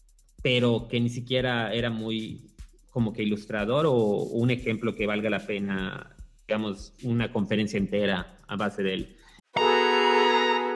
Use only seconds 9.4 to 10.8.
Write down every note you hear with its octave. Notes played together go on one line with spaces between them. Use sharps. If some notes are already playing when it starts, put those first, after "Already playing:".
B3 F#4 G#4 A4 A#5